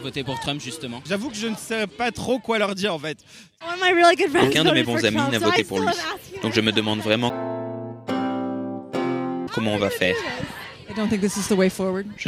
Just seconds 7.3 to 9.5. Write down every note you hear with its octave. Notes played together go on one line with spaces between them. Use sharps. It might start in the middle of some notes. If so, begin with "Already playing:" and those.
Already playing: A#2 A3 C4
A2 G3 C4
C3 F3 C4 F4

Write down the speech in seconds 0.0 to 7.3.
voté pour Trump justement? J'avoue que je ne sais pas trop quoi leur dire en fait. Aucun de mes bons amis n'a voté pour lui. Donc je me demande vraiment